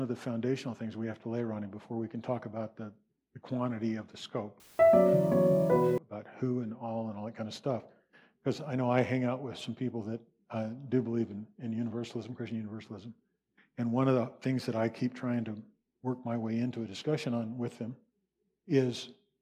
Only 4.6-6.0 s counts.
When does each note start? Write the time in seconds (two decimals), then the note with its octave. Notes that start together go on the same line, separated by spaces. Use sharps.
4.79 E5
4.93 F#2 D5
5.13 E3
5.32 F#2 C#5
5.51 E3
5.70 B2 B4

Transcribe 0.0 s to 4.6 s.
of the foundational things we have to layer on it before we can talk about the, the quantity of the scope,